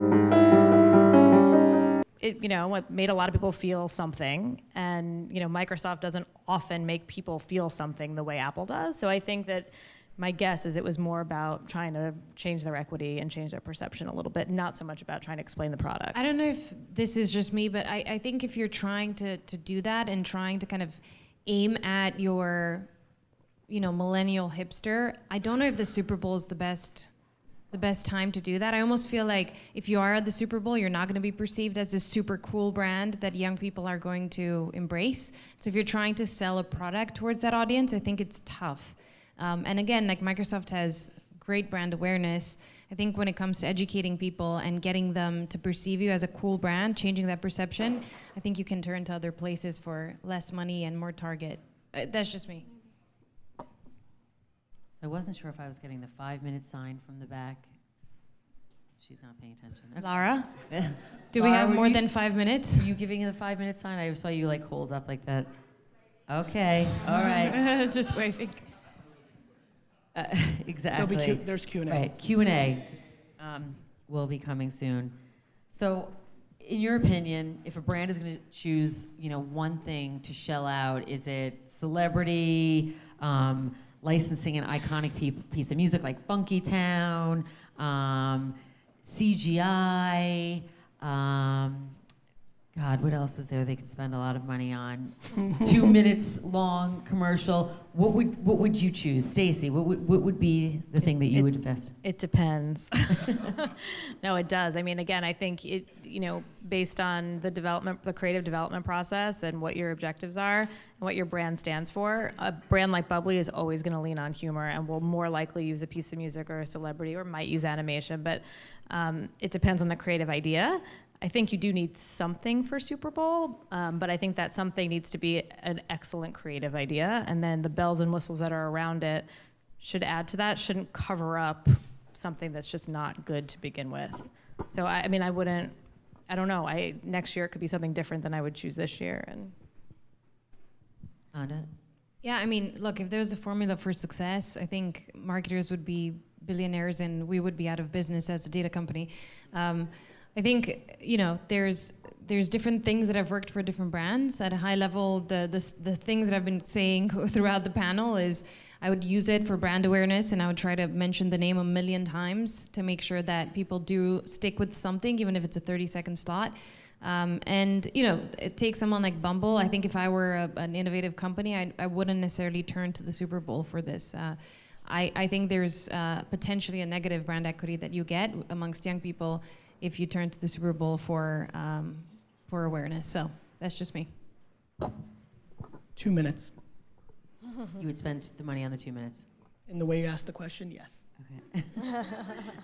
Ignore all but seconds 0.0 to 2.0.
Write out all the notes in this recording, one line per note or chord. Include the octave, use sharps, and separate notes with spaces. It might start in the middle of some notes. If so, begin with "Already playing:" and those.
Already playing: G#2 G3
G#2
E4
G3
E4
G3
C#4
G3
D#4
D#4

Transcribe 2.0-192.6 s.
It, you know, it made a lot of people feel something, and you know, Microsoft doesn't often make people feel something the way Apple does. So I think that my guess is it was more about trying to change their equity and change their perception a little bit, not so much about trying to explain the product. I don't know if this is just me, but I, I think if you're trying to, to do that and trying to kind of aim at your, you know, millennial hipster, I don't know if the Super Bowl is the best the best time to do that. I almost feel like if you are at the Super Bowl, you're not going to be perceived as a super cool brand that young people are going to embrace. So if you're trying to sell a product towards that audience, I think it's tough. Um, and again, like Microsoft has great brand awareness. I think when it comes to educating people and getting them to perceive you as a cool brand, changing that perception, I think you can turn to other places for less money and more target. Uh, that's just me. I wasn't sure if I was getting the five-minute sign from the back. She's not paying attention. Okay. Lara, do we Lara, have more you- than five minutes? Were you giving the five-minute sign? I saw you like hold up like that. Okay, all right, just waving. uh, exactly. Q- there's Q&A. Right, Q and A um, will be coming soon. So, in your opinion, if a brand is going to choose, you know, one thing to shell out, is it celebrity, um, licensing an iconic piece of music like Funkytown, um, CGI? Um, God, what else is there they could spend a lot of money on? Two minutes long commercial. What would what would you choose, Stacy? What would what would be the thing that you It- would invest? It depends. no, it does. I mean, again, I think it, you know, based on the development, the creative development process and what your objectives are and what your brand stands for, a brand like Bubly is always going to lean on humor and will more likely use a piece of music or a celebrity or might use animation, but um, it depends on the creative idea. I think you do need something for Super Bowl, um, but I think that something needs to be an excellent creative idea, and then the bells and whistles that are around it should add to that. Shouldn't cover up something that's just not good to begin with. So I, I mean, I wouldn't. I don't know. I next year it could be something different than I would choose this year, and Anda? Yeah, I mean, look, if there was a formula for success, I think marketers would be billionaires and we would be out of business as a data company. Um, I think you know there's there's different things that I've worked for different brands at a high level. The the, the things that I've been saying throughout the panel is I would use it for brand awareness and I would try to mention the name a million times to make sure that people do stick with something, even if it's a 30 second slot. Um, and you know, it takes someone like Bumble. I think if I were a, an innovative company, I, I wouldn't necessarily turn to the Super Bowl for this. Uh, I, I think there's uh, potentially a negative brand equity that you get amongst young people if you turn to the Super Bowl for um, for awareness. So that's just me. Two minutes. You would spend the money on the two minutes. In the way you asked the question, yes. Okay.